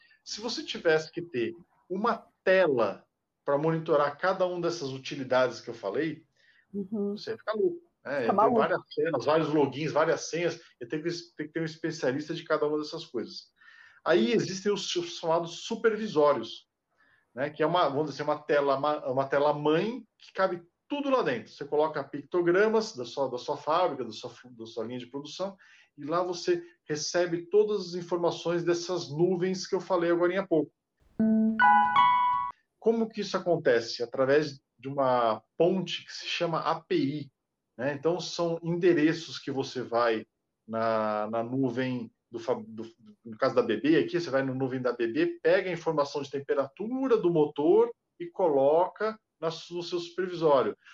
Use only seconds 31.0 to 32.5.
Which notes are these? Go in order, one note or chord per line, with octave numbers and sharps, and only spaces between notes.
A3
G#5 B5 F#6
B5 C#6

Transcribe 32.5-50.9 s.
Como que isso acontece? Através de uma ponte que se chama API. Né? Então, são endereços que você vai na, na nuvem, do, do, no caso da BB aqui, você vai na nuvem da BB, pega a informação de temperatura do motor e coloca no seu supervisório.